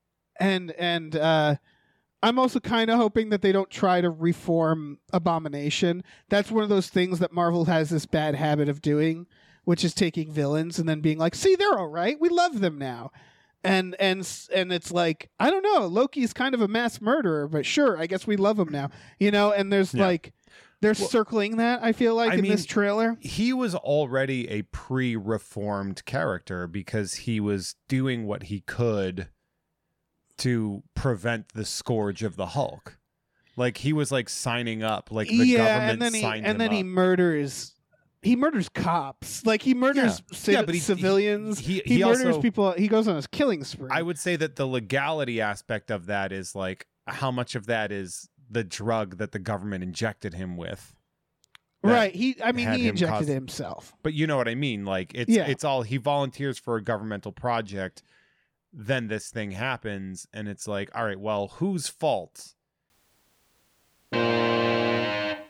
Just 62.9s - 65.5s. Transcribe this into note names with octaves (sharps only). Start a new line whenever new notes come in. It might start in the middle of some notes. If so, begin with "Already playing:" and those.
A#2 D#4 C5